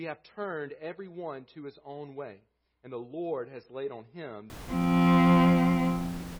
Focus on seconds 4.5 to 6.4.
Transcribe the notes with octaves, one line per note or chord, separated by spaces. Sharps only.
F3 C4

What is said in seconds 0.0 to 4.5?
have turned every one to his own way, and the Lord has laid on him